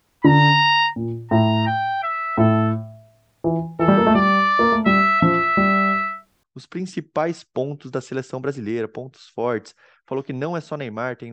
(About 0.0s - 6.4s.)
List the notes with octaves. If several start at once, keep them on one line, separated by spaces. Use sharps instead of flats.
D3 A#5
A#2
A2 A#5
G5
E5
A2 A4
E3
E3 A4
G3
A#3
A3
G3 D5
A#3
A3
G3 E5
F3 E5
G3